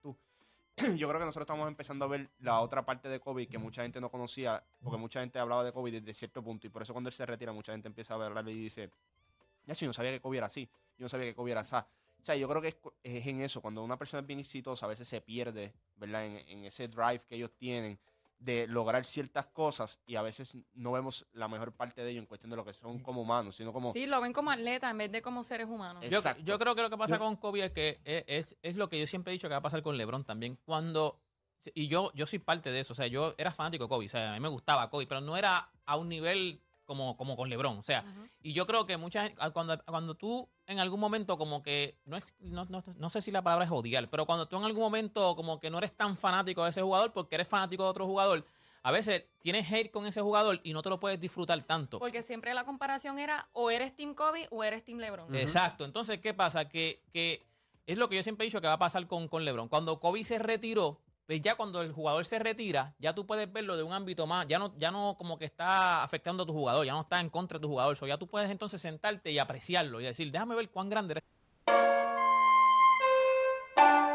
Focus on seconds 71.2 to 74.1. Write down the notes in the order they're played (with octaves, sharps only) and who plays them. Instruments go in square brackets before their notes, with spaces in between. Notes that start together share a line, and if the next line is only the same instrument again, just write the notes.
[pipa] A#3 [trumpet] C#5
[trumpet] C6
C5
[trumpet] D4 [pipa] D5 G5 A5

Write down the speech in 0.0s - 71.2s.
tú. Yo creo que nosotros estamos empezando a ver la otra parte de Kobe que mucha gente no conocía, porque mucha gente hablaba de Kobe desde cierto punto y por eso cuando él se retira mucha gente empieza a hablar y dice, ya yo no sabía que Kobe era así, yo no sabía que Kobe era así. O sea, yo creo que es, es en eso, cuando una persona es bien exitosa, a veces se pierde, ¿verdad? En, en ese drive que ellos tienen de lograr ciertas cosas y a veces no vemos la mejor parte de ellos en cuestión de lo que son como humanos, sino como... Sí, lo ven como atletas en vez de como seres humanos. Yo, Exacto. yo creo que lo que pasa con Kobe es que es, es, es lo que yo siempre he dicho que va a pasar con LeBron también. Cuando. Y yo, yo soy parte de eso. O sea, yo era fanático de Kobe. O sea, a mí me gustaba Kobe, pero no era a un nivel como, como con LeBron. O sea, y yo creo que mucha. Cuando, cuando tú en algún momento, como que. No, es, no, no, no sé si la palabra es odiar, pero cuando tú en algún momento, como que no eres tan fanático de ese jugador porque eres fanático de otro jugador. A veces tienes hate con ese jugador y no te lo puedes disfrutar tanto. Porque siempre la comparación era o eres Team Kobe o eres Team LeBron. Exacto. Entonces, ¿qué pasa? Que, que es lo que yo siempre he dicho que va a pasar con, con LeBron. Cuando Kobe se retiró, pues ya cuando el jugador se retira, ya tú puedes verlo de un ámbito más, ya no, ya no como que está afectando a tu jugador, ya no está en contra de tu jugador. So, ya tú puedes entonces sentarte y apreciarlo y decir, déjame ver cuán grande era